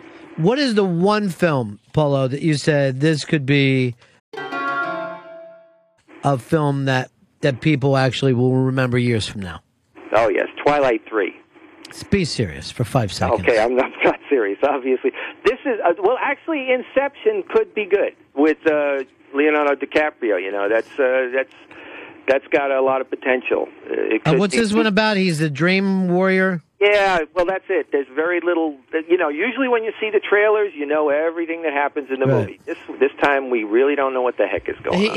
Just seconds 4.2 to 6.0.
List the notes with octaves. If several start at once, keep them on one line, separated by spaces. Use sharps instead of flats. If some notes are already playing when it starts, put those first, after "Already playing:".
A4
C#3 G4
C#4 F4
C#3 F4
F3 E4